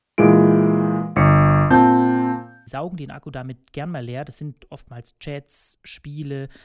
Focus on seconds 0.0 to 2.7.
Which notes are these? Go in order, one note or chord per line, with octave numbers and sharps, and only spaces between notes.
A#2 E3 G#3 D7
G1 C#5 C#7
A#2 C4 A5 G6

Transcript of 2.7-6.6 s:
saugen den Akku damit gern mal leer. Das sind oftmals Chats, Spiele,